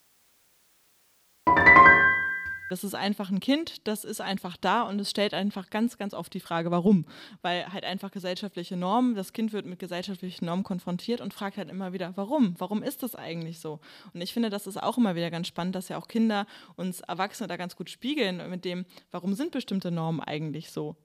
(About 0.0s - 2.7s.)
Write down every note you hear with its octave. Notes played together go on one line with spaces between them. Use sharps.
B5
A6
B6
C6
G6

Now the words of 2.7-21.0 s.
Das ist einfach ein Kind, das ist einfach da und es stellt einfach ganz, ganz oft die Frage, warum. Weil halt einfach gesellschaftliche Normen, das Kind wird mit gesellschaftlichen Normen konfrontiert und fragt halt immer wieder, warum? Warum ist das eigentlich so? Und ich finde, das ist auch immer wieder ganz spannend, dass ja auch Kinder uns Erwachsene da ganz gut spiegeln mit dem, warum sind bestimmte Normen eigentlich so?